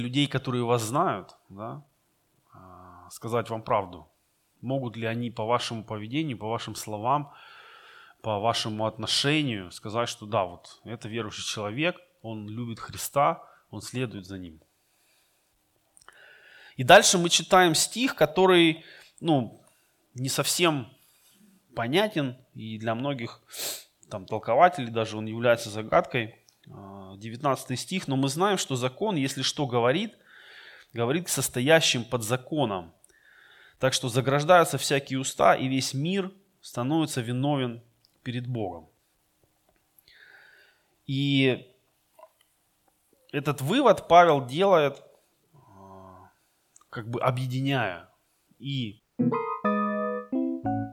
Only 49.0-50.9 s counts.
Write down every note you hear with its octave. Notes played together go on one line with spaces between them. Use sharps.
C3 E3 A#3 B3
A4 A#4 B5 C6 D#6
G#3 B4 D#5 D6 D#6 A6
C4 E4
G#1 A2 C#4 F#5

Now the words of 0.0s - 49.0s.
людей, которые вас знают, да, сказать вам правду. Могут ли они по вашему поведению, по вашим словам по вашему отношению сказать, что да, вот это верующий человек, он любит Христа, он следует за ним. И дальше мы читаем стих, который, ну, не совсем понятен, и для многих там толкователей даже он является загадкой. 19 а, стих, но мы знаем, что закон, если что говорит, говорит к состоящим под законом. Так что заграждаются всякие уста, и весь мир становится виновен перед Богом. И этот вывод Павел делает, как бы объединяя и